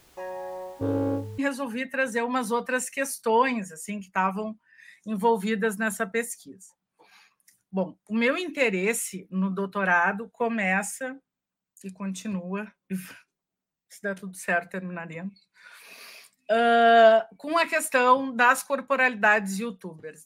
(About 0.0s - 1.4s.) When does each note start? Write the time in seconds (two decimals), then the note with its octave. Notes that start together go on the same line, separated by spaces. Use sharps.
0.17 F#3 G#5 A#5
0.81 C2 G#2 C#4 A4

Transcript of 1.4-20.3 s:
resolvi trazer umas outras questões assim que estavam envolvidas nessa pesquisa. Bom, o meu interesse no doutorado começa e continua, se der tudo certo, terminaremos, uh, com a questão das corporalidades youtubers,